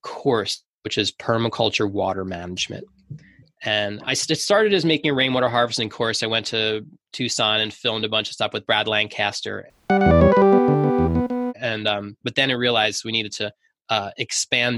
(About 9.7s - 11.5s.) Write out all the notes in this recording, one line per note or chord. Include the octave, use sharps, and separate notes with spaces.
G3 F#5
F#5
E2
D5
G3 C#5
B4
G3
G4
B3
D3
B3
E2
B3
B3